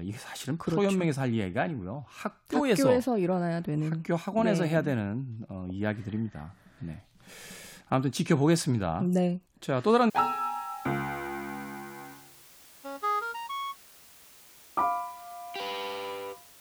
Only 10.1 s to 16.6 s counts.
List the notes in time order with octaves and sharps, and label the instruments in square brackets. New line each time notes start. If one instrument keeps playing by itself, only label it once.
[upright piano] G5 G#5 A#5 E6
C#2
[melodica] C#4
G#4
A#4
A#5
C#6
[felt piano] F5 B5 D6
[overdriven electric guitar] G4 B4